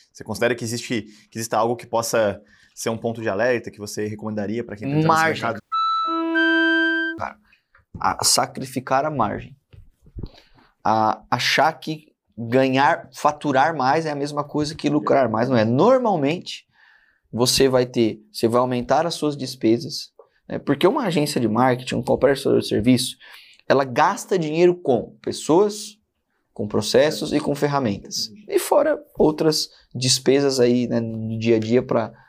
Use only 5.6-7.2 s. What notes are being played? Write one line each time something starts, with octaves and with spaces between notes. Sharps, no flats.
E6
E4
G6